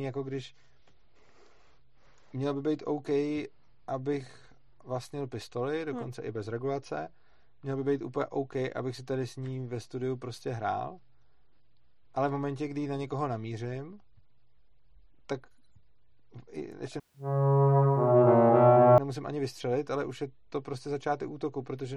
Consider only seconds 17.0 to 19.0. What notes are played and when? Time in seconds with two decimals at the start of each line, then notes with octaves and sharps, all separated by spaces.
17.17 C#3
17.97 B2
18.12 B2
18.24 A#2
18.51 B2
18.78 B2